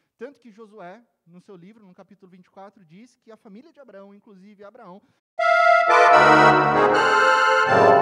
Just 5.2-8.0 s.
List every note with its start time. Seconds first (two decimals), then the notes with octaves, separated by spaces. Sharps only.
5.39 E5 F5
5.89 F4 A4 B4 D#5 A5 D6
6.12 D2 D#4 F#4 A#4 B5 E6
6.74 A#2 C4 D#4 G#4
6.94 A4 C5 F6 F#6
7.67 F#2 A2 C#3 G3 C4 A5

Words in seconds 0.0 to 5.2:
Tanto que Josué, no seu livro, no capítulo 24, diz que a família de Abraão, inclusive Abraão,